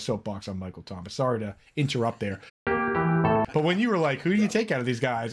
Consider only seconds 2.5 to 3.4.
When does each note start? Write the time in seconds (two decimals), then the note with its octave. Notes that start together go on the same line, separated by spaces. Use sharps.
2.67 A#3 G4
2.95 E3 G4
3.24 A2 A4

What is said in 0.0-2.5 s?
soapbox on Michael Thomas. Sorry to interrupt there,